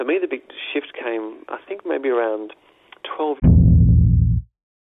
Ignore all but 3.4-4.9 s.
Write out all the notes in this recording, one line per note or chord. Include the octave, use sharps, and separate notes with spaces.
D#1 A#1 E2 G#2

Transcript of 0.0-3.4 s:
me, the big shift came, I think, maybe around 12